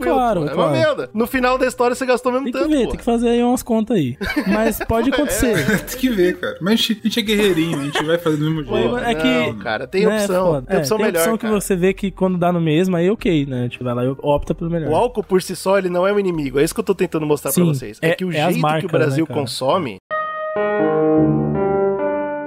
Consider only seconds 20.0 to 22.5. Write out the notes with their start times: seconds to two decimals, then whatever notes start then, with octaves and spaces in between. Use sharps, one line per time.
20.11 D#5
20.56 G#3
20.79 D#3
21.17 D2
21.55 G3
21.99 D4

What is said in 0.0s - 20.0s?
É claro, pô. é é uma claro. merda. No final da história você gastou o mesmo Tem que tanto. ver, pô. tem que fazer aí umas contas aí. Mas pode acontecer. tem que ver, cara. Mas a gente, a gente é guerreirinho, a gente vai fazer do mesmo jeito. é que. Não, cara, tem né, opção. Tem É, opção tem melhor, opção que cara. você vê que quando dá no mesmo, aí ok, né? Tipo, vai lá e opta pelo melhor. O álcool por si só, ele não é um inimigo. É isso que eu tô tentando mostrar pra Sim, vocês. É, é- que o é jeito marcas, que o Brasil né, consome.